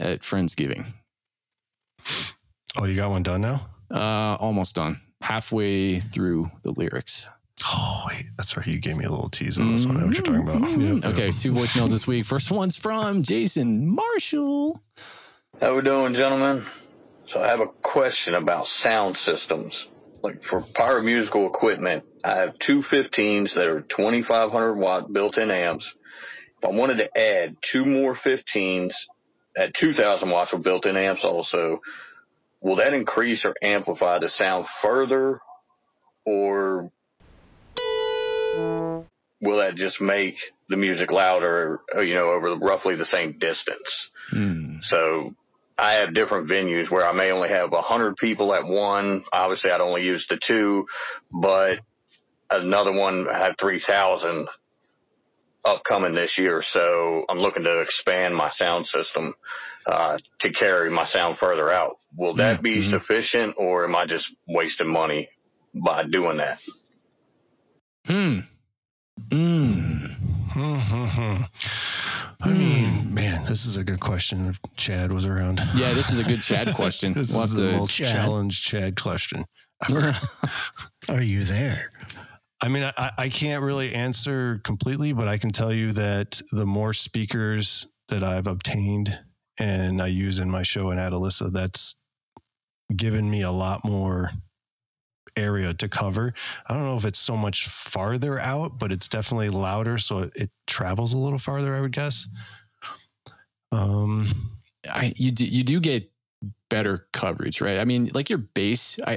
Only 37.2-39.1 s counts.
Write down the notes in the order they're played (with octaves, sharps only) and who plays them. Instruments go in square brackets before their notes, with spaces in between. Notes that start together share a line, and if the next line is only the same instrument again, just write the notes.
[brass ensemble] A4 [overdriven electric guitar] B4
[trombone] E3